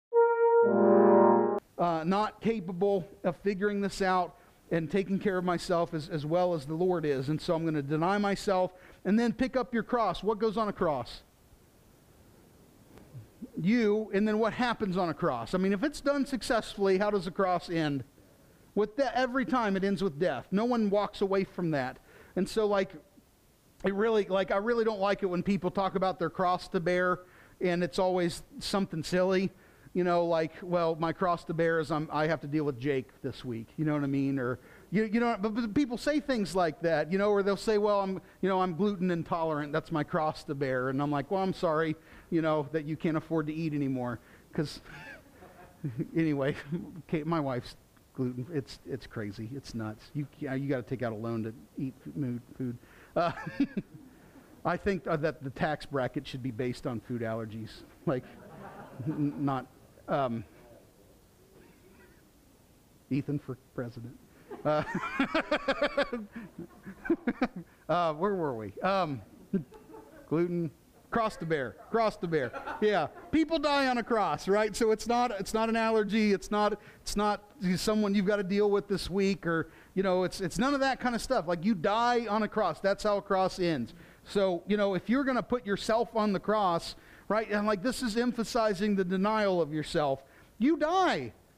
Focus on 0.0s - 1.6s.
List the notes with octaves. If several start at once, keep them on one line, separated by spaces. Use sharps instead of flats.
A#4
A#2 G3 G#3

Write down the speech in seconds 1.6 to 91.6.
uh, not capable of figuring this out and taking care of myself as, as well as the Lord is. And so I'm going to deny myself and then pick up your cross. What goes on a cross? You, and then what happens on a cross? I mean, if it's done successfully, how does a cross end? With de- every time it ends with death. No one walks away from that. And so, like, it really, like, I really don't like it when people talk about their cross to bear, and it's always something silly. You know, like, well, my cross to bear is I'm, I have to deal with Jake this week. You know what I mean? Or, you, you know, but, but people say things like that, you know, or they'll say, well, I'm, you know, I'm gluten intolerant. That's my cross to bear. And I'm like, well, I'm sorry, you know, that you can't afford to eat anymore. Because, anyway, Kate, my wife's gluten. It's it's crazy. It's nuts. You you got to take out a loan to eat food. Uh, I think uh, that the tax bracket should be based on food allergies, like not um, Ethan for president. Uh, uh, where were we? Um, gluten cross the bear cross the bear yeah people die on a cross right so it's not it's not an allergy it's not it's not someone you've got to deal with this week or you know it's it's none of that kind of stuff like you die on a cross that's how a cross ends so you know if you're going to put yourself on the cross right and like this is emphasizing the denial of yourself you die